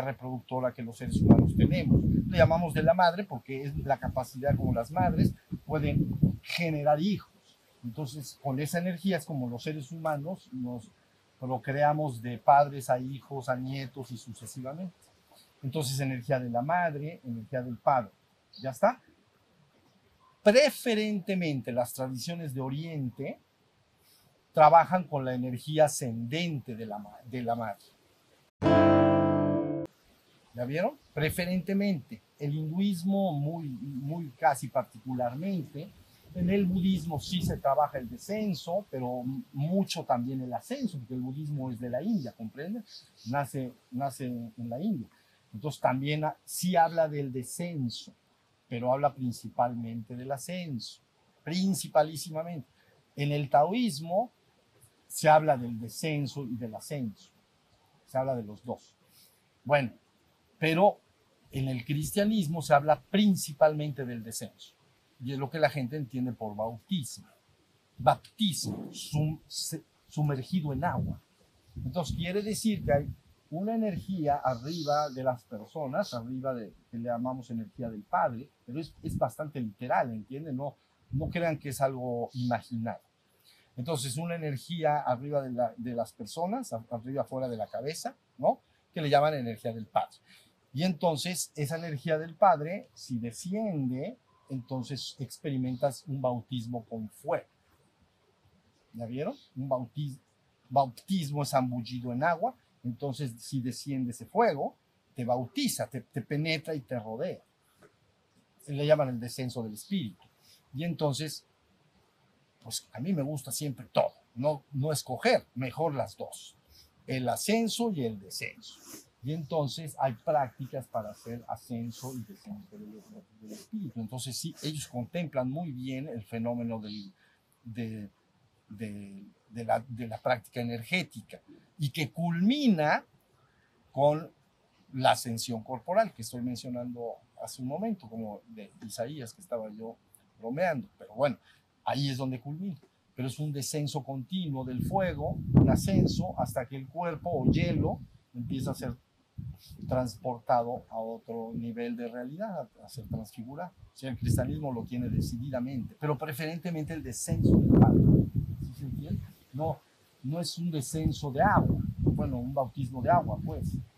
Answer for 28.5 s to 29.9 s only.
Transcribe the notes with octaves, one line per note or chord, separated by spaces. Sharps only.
G2 D3 C4 D#4 E4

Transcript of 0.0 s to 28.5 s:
reproductora que los seres humanos tenemos. Le llamamos de la madre porque es la capacidad como las madres pueden generar hijos. Entonces, con esa energía es como los seres humanos nos procreamos de padres a hijos, a nietos y sucesivamente. Entonces, energía de la madre, energía del padre. ¿Ya está? Preferentemente las tradiciones de Oriente trabajan con la energía ascendente de la, de la madre.